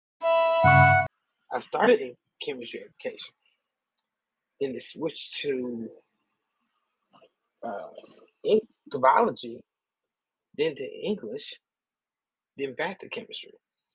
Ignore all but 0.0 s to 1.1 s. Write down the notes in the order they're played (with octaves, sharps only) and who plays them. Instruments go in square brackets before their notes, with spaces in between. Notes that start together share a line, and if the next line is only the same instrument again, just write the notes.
[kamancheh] E5 B5
[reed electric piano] G2 C#3 C#6 [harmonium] F#5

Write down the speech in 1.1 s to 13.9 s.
I started in chemistry education. Then it switched to uh, in, to biology, then to English, then back to chemistry.